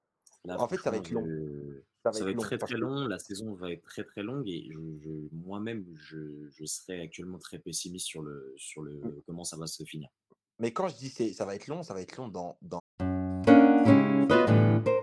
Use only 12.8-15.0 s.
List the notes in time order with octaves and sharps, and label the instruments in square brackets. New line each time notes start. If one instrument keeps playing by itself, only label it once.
[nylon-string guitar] F#2
A#3 C#4 D4 A#4 D#5 F#5
C#3 G#3 C#4 D#4 E4 G4
B3 F4 F#4 B4 C#5 D#5
A2 D3 E3 G3 B3
A#4 C5